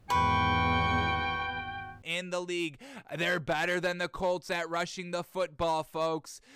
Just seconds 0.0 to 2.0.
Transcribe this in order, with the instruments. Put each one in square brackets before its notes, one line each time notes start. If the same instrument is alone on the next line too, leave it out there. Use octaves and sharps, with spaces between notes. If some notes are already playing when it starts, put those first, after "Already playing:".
[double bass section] G#1 E2 G#2 [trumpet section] F#4 G5 [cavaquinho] B4 [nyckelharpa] C#6